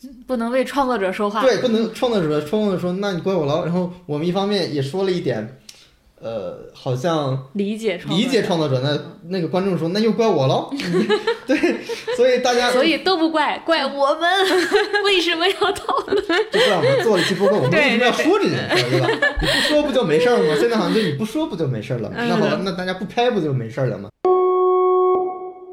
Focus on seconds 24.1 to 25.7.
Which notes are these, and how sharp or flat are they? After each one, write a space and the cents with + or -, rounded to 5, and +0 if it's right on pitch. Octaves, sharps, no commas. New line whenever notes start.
F#4 -10